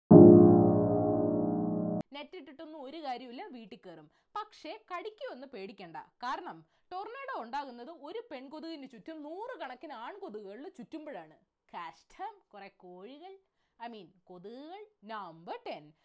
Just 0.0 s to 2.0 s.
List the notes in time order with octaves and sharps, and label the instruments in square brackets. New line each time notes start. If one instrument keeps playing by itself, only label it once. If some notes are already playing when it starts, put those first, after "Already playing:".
[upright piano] A#1 G#2 F3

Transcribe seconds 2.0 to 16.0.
നെറ്റിട്ടിട്ടൊന്നും ഒരു കാര്യമില്ല വീട്ടിൽ കയറും പക്ഷേ കടിക്കുമെന്ന് പേടിക്കണ്ട. കാരണം ടൊർണേഡോ ഉണ്ടാകുന്നത് ഒരു പെൺകൊതുകിന് ചുറ്റും നൂറുകണക്കിന് ആൺകൊതുകുകളിൽ ചുറ്റുമ്പോഴാണ്. കാഷ്ടം കുറെ കോഴികൾ. ഐ മീൻ കൊതുകുകൾ. നമ്പർ ടെൻ